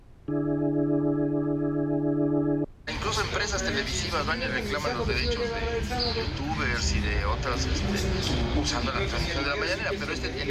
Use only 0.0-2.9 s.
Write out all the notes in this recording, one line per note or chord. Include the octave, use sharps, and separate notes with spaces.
D3 D4 E4 G#4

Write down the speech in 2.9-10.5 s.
incluso empresas televisivas van y reclaman los derechos de youtubers y de otras este, usando la transmisión de la mañanera, pero este el